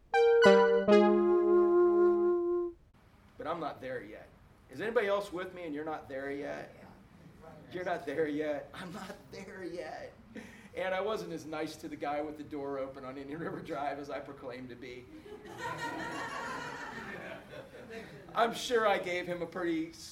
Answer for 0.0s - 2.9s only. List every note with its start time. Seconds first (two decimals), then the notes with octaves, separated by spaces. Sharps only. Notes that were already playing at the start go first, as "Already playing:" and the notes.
0.14 A#4 G5
0.42 G3 B5 F#6
0.88 G#3 F4 G#4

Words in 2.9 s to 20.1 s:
but I'm not there yet. Is anybody else with me and you're not there yet? You're not there yet. I'm not there yet. And I wasn't as nice to the guy with the door open on Indian River Drive as I proclaimed to be. I'm sure I gave him a pretty